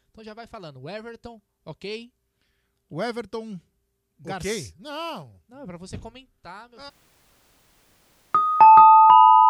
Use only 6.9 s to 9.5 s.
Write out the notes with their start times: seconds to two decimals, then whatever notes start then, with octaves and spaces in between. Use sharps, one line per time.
8.34 D#6
8.61 A5
8.77 D#6
9.10 B5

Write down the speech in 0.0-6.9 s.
Então já vai falando, o Everton, ok? O Everton Garcia. Ok? Não. Não, é pra você comentar, meu filho.